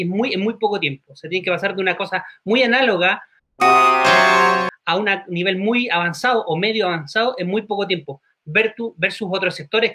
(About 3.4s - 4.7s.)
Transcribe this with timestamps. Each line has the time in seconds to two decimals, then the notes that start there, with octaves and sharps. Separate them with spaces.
3.61 C3 F#4 D#6
4.04 F#3 F4 C5 C#5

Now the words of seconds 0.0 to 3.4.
es muy, en muy poco tiempo. Se tiene que pasar de una cosa muy análoga